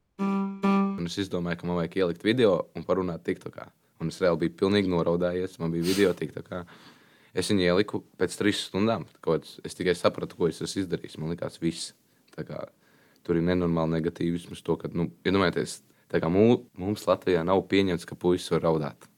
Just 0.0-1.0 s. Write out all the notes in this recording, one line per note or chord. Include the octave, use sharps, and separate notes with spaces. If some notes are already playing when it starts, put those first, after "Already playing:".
G3
G3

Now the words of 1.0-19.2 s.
un Es izdomāju, ka man vajag ielikt video un parunāt TikTokā. Un es reāli biju pilnīgi noraudājies. Man bija video TikTokā. Es viņu ieliku pēc trīs stundām. Kāds- Es tikai sapratu, ko es esmu izdarījis. Man liekas, viss. Tā kā, tur ir nenormāli negatīvisms. To, ka, nu, iedomājieties, tā kā mums Latvijā nav pieņemts, ka puisis var raudāt.